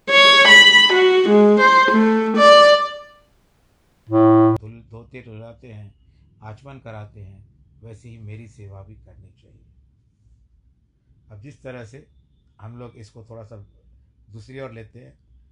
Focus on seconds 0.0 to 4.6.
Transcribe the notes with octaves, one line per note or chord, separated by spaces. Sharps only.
C#5
B5
F#4
G#3
C5
A3
D5
A2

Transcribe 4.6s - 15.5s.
धुल धोते धुलाते हैं, आचमन कराते हैं, वैसे ही मेरी सेवा भी करनी चाहिए। अब जिस तरह से हम लोग इसको थोड़ा सा दूसरी ओर लेते हैं,